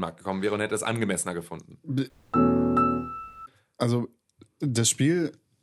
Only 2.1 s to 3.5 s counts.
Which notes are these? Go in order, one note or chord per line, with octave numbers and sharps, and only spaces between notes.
E2 B2 A3 C#4 E6
E6